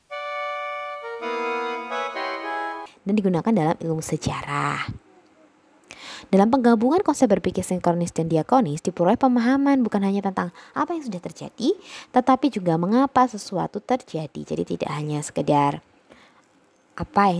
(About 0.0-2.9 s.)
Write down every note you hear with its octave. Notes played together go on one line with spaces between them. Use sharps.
D5 F#5
A#4
A#3 B3 E4 F5 F#5 D#6
B4 C#5 E5 G#5 D#6
E4 G4 C#5 D#5 F#5 C6
E4 G#4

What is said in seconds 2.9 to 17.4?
dan digunakan dalam ilmu sejarah. Dalam penggabungan konsep berpikir sinkronis dan diakonis diperoleh pemahaman bukan hanya tentang apa yang sudah terjadi, tetapi juga mengapa sesuatu terjadi. Jadi tidak hanya sekedar apa yang